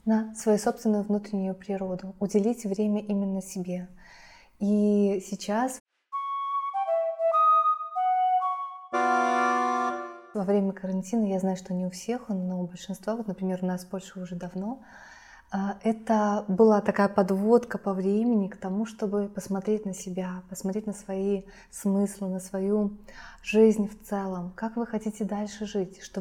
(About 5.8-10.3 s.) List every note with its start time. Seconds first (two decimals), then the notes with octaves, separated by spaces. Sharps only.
6.13 C#6
6.74 G5
6.87 E5
7.19 E5
7.33 D#6
7.96 F#5
8.41 C#6
8.93 B3 F4 F#4 D5 F5 D6